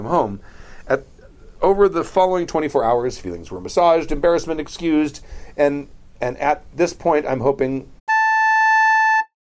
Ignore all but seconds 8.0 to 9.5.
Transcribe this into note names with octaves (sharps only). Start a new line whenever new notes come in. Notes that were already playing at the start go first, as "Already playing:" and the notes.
A5